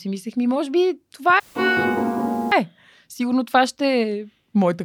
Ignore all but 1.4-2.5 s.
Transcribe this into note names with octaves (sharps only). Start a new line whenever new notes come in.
A#3 C#4 F#4
G#3 B3
A#3 C#4
A#3 C#4